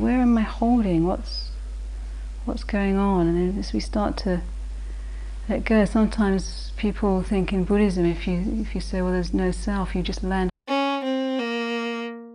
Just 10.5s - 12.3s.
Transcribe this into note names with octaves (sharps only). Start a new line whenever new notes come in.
C#4
C4
A#3